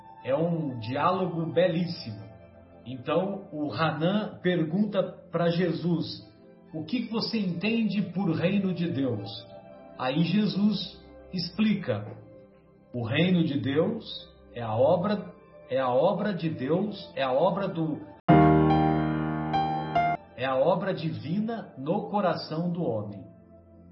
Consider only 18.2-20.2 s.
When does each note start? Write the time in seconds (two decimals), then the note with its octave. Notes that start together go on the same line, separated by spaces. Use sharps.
18.28 D#2 D#3 G3 F5
18.70 G5
19.53 G5
19.95 F5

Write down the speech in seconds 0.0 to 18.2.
É um diálogo belíssimo. Então o Hanan pergunta para Jesus: O que você entende por reino de Deus? Aí Jesus explica: O reino de Deus é a obra é a obra de Deus, é a obra do